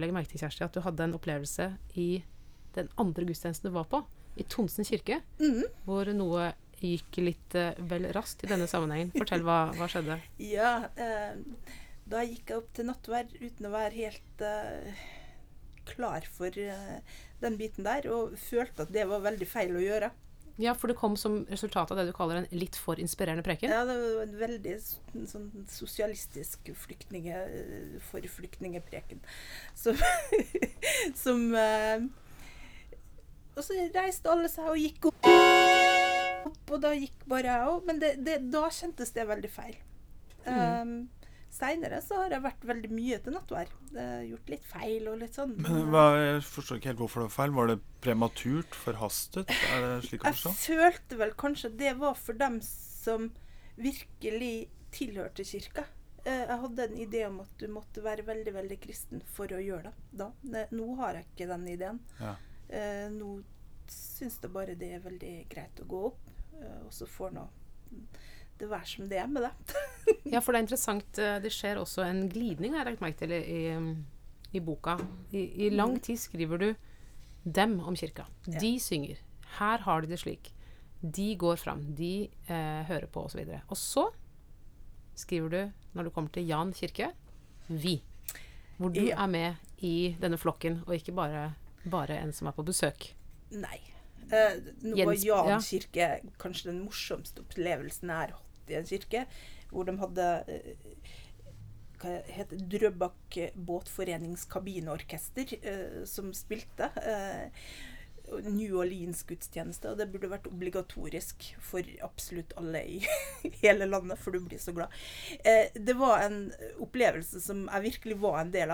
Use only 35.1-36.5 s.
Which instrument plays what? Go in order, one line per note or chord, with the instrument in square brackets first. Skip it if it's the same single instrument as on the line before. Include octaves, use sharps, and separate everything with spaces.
[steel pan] F4 G#4 B5 [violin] C#5 F#5